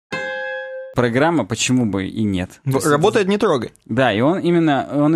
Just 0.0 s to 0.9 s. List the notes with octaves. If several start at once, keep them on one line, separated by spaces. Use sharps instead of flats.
C5 G#5